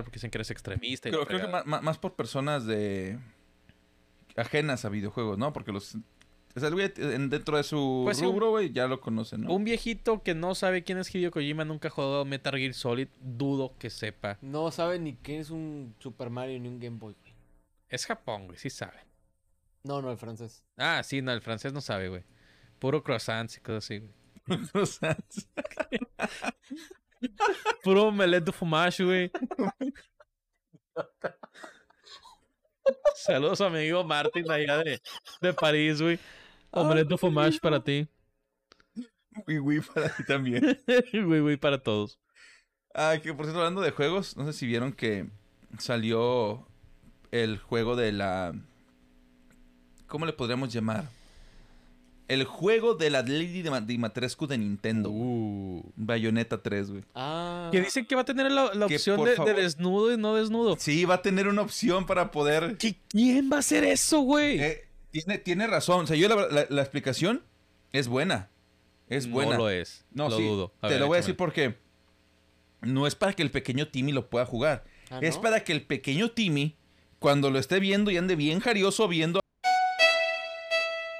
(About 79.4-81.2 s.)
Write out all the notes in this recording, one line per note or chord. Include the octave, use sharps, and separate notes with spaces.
F#5
E5
E5